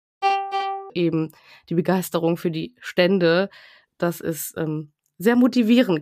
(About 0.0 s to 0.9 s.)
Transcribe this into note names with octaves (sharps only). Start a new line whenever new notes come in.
G4
G4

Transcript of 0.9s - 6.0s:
eben die Begeisterung für die Stände. Das ist ähm, sehr motivierend,